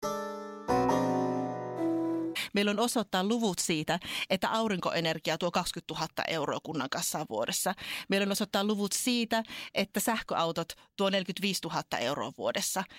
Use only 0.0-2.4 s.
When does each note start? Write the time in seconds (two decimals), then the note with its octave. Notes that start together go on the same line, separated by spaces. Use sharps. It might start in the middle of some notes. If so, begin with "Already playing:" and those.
0.03 G#3 D4 A4
0.68 B1 F#2 F#3 C4 F4 B4
0.89 B2 F3 D4 F#4 G#4 A#5
1.78 E4 E5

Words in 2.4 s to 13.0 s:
Meillä on osoittaa luvut siitä, että aurinkoenergia tuo 20 000 euroa kunnan kassaan vuodessa. Meillä on osoittaa luvut siitä, että sähköautot tuo 45 000 euroa vuodessa.